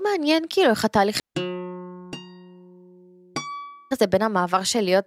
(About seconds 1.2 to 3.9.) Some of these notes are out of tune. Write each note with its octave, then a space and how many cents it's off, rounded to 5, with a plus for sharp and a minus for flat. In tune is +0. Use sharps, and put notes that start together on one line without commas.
F#3 -45
A#5 +10
D6 -45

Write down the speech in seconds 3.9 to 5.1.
הזה בין המעבר של להיות